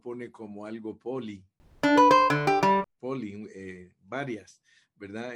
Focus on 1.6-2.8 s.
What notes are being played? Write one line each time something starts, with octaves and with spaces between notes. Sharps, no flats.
D4
B4
C5
D3
G4
G3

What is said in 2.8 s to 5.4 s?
poli, eh, varias, ¿verdad?